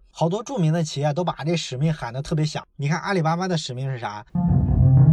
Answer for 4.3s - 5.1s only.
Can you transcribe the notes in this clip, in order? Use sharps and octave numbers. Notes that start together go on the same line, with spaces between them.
F3
C#2 F#2 B2
F1 A#1 F#2 C3
C3
F1 D#3 E3